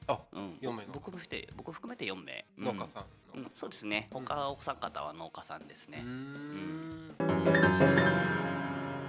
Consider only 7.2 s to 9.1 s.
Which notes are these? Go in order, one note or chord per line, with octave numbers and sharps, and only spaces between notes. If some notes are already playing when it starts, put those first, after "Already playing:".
Already playing: E3 G3 C#4
F#2
E3 G3 C#4
A6
F#2 G6
C#3 E3 G3 C#4
F#2 A6
G6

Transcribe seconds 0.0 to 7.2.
あうん、4名の。僕も含めて僕含めて4名、うん。農家さんの。うん。そうですね。他お三方は農家さんですね、うーん。